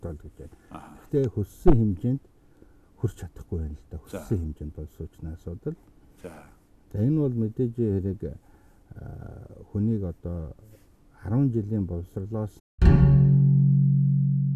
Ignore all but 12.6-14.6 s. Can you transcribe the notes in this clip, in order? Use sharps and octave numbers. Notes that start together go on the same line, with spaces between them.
C#3 F#3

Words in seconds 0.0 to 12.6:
бол гэж байна. Гэхдээ хүссэн хэмжээнд хүрч чадахгүй байна л да. За. Хүссэн хэмжээнд бол суучны асуудал. За. За энэ бол мэдээж хэрэг а, хүнийг одоо 10 жилийн боловсрлоос